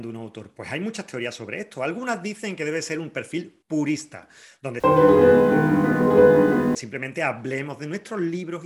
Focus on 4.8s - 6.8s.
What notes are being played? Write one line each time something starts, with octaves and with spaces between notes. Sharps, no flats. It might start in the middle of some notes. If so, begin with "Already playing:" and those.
D#3 C5
G2 B4
G#4
B3 B4
G#3
D#3
G2
B3
G#3
G#4
D#3 B4
G2
B3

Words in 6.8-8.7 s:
simplemente hablemos de nuestros libros